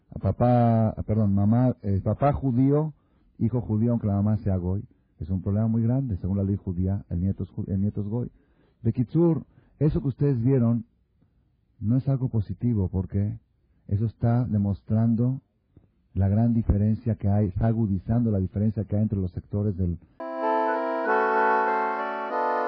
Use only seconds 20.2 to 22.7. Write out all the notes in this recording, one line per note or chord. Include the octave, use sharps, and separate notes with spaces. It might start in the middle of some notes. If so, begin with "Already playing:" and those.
Already playing: C4 E4
A4
B4
A#4
A3 C#4 F#4 A4 B4
B4
C5
D5
B3 D4 F4 A4 D#5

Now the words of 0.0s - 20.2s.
papá, perdón, mamá, eh, papá judío, hijo judío, aunque la mamá sea Goy, es un problema muy grande, según la ley judía, el nieto es, el nieto Goy. De Kitsur, eso que ustedes vieron no es algo positivo, porque eso está demostrando la gran diferencia que hay, está agudizando la diferencia que hay entre los sectores del,